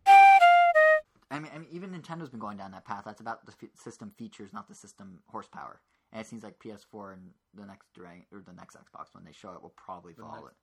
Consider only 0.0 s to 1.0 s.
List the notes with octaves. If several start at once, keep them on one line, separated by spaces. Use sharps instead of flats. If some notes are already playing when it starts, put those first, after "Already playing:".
G5
F5
D#5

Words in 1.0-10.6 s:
I mean, I mean, even Nintendo's been going down that path. That's about the f- system features, not the system horsepower. And it seems like PS4 and the next Durang- or the next Xbox when they show it will probably The follow next it.